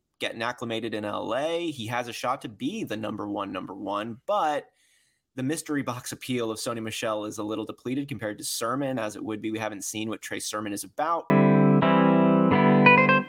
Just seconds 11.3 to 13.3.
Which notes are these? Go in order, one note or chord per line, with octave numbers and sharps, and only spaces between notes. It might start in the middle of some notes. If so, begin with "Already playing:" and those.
Already playing: D3 G3 C4 E4
E3 G3 C4 E4
D3 G3 B3 E4
B4
C5
C5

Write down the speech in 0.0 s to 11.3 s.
getting acclimated in LA. He has a shot to be the number one, number one, but the mystery box appeal of Sony Michel is a little depleted compared to Sermon, as it would be. We haven't seen what Trey Sermon is about.